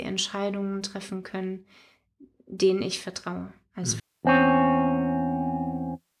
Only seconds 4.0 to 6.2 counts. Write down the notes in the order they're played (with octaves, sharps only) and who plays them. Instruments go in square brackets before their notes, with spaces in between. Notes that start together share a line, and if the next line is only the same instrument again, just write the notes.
[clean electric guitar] E2 C4 C#4